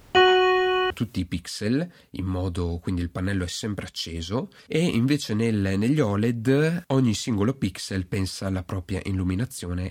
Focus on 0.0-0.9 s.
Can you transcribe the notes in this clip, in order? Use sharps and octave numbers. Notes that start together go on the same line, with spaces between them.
F#4 C#6 F#6 A#6 D#7 F#7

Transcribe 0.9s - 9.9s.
tutti i pixel in modo quindi il pannello è sempre acceso e invece nel, negli OLED ogni singolo pixel pensa alla propria illuminazione.